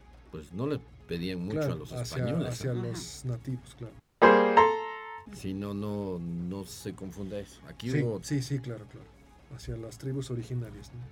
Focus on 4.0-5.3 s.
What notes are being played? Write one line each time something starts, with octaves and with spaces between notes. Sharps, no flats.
G3 A#3 G#4 C5
A4 A#5 C6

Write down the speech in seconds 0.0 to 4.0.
pues no le pedían mucho a los españoles. Hacia los nativos, claro.